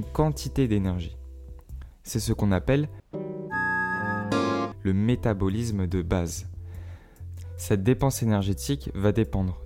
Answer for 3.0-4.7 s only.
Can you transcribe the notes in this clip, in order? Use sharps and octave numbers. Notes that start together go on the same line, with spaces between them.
D#3 F#3 G3
B1 F#2 A5 D#6 G#6
G#2
F#2 A2 D#3 A#3 C#4 F4 C6 D6